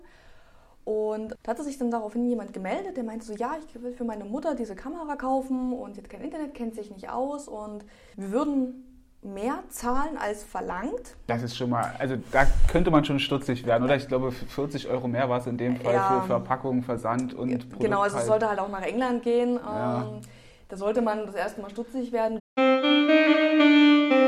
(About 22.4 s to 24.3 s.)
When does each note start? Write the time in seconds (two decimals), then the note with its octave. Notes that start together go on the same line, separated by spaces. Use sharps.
22.58 C4
22.83 D4
23.09 D#4
23.28 D4
23.34 D#4
23.60 D4
24.11 C4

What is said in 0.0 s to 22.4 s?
Und da hatte sich dann daraufhin jemand gemeldet, der meinte so, ja, ich will für meine Mutter diese Kamera kaufen und jetzt kein Internet, kennt sich nicht aus und wir würden mehr zahlen als verlangt. Das ist schon mal, also da könnte man schon stutzig werden, oder? Ich glaube, 40 Euro mehr war es in dem Fall ja, für Verpackung, Versand und Produkt. Genau, also es sollte halt auch nach England gehen. Ja. Ähm, da sollte man das erste Mal stutzig werden.